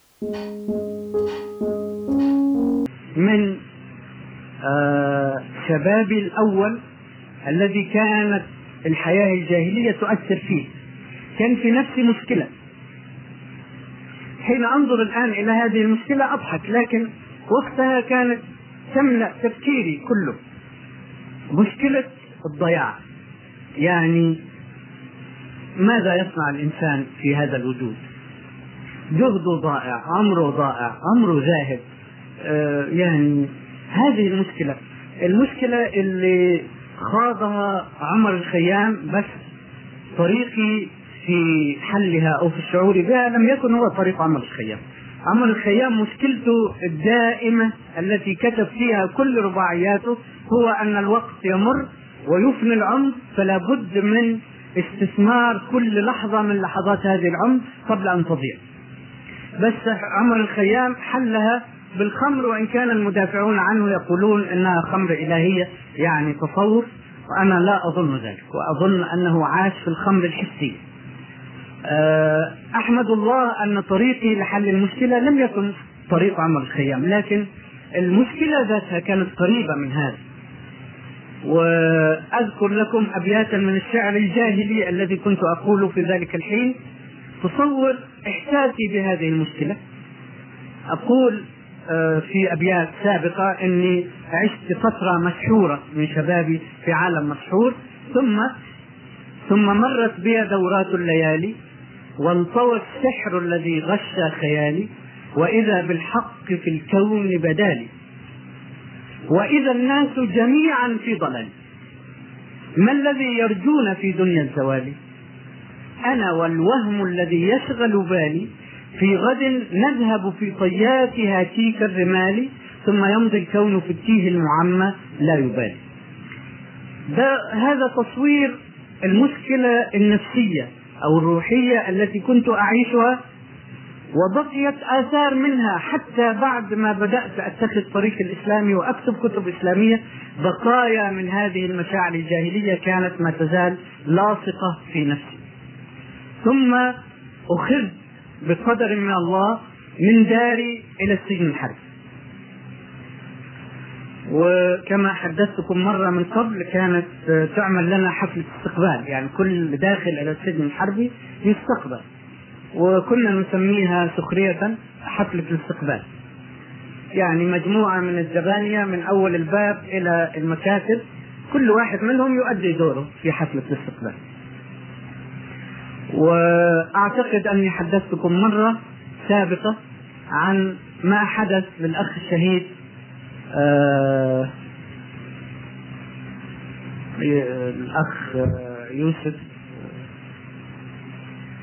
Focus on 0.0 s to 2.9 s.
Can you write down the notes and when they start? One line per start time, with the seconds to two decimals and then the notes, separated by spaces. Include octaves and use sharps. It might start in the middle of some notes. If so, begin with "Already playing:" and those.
0.22 G#3
0.68 G#3
1.14 G#4
1.61 G#3
2.08 C#4
2.54 A#3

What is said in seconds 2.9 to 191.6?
من آه شبابي الأول الذي كانت الحياة الجاهلية تؤثر فيه. كان في نفسي مشكلة. حين أنظر الآن إلى هذه المشكلة أضحك لكن وقتها كانت تملأ تفكيري كله. مشكلة الضياع. يعني ماذا يصنع الإنسان في هذا الوجود؟ جهده ضائع عمره ضائع عمره ذاهب. آه يعني هذه المشكلة. المشكلة اللي خاضها عمر الخيام بس طريقي في حلها أو في الشعور بها لم يكن هو طريق عمر الخيام. عمر الخيام مشكلته الدائمة التي كتب فيها كل رباعياته هو أن الوقت يمر ويفني العمر فلا بد من استثمار كل لحظة من لحظات هذه العمر قبل أن تضيع. بس عمر الخيام حلها بالخمر وإن كان المدافعون عنه يقولون أنها خمر إلهية يعني تصور وأنا لا أظن ذلك وأظن أنه عاش في الخمر الحسي. أحمد الله أن طريقي لحل المشكلة لم يكن طريق عمر الخيام لكن المشكلة ذاتها كانت قريبة من هذا. وأذكر لكم أبياتا من الشعر الجاهلي الذي كنت أقوله في ذلك الحين. تصور إحساسي بهذه المشكلة. أقول آه، في أبيات سابقة إني عشت فترة مسحوره من شبابي في عالم مسحور ثم ثم مرت بي دورات الليالي. وانطوى السحر الذي غش خيالي وإذا بالحق في الكون بدالي. وإذا الناس جميعا في ضلال ما الذي يرجون في دنيا الزوال أنا والوهم الذي يشغل بالي في غد نذهب في طيات هاتيك الرمال ثم يمضي الكون في التيه المعمى لا يبالي. ده هذا تصوير المشكلة النفسية. أو الروحية التي كنت أعيشها وبقيت آثار منها حتى بعد ما بدأت أتخذ طريق الإسلامي وأكتب كتب إسلامية بقايا من هذه المشاعر الجاهلية كانت ما تزال لاصقة في نفسي. ثم أخذت بقدر من الله من داري إلى السجن الحربي وكما حدثتكم مرة من قبل كانت تعمل لنا حفلة استقبال. يعني كل داخل إلى السجن الحربي يستقبل. وكنا نسميها سخرية حفلة الاستقبال. يعني مجموعة من الزبانية من أول الباب إلى المكاتب كل واحد منهم يؤدي دوره في حفلة الاستقبال. وأعتقد أني حدثتكم مرة سابقة عن ما حدث للأخ الشهيد آه الأخ يوسف.